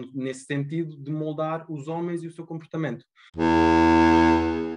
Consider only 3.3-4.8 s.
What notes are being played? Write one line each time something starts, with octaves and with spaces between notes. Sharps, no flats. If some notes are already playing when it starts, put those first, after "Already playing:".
E2